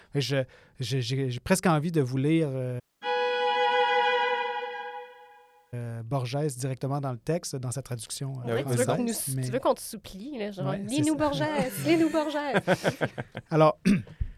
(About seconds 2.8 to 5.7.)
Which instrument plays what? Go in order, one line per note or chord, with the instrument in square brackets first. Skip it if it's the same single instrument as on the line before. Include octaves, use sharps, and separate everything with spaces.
[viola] B4 G#5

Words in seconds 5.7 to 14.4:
Borges directement dans le texte, dans sa traduction. oui, tu, veux qu'on mais- te supplie, là, genre, Ouais, lis-nous. Borges, lis-nous Borges. Alors,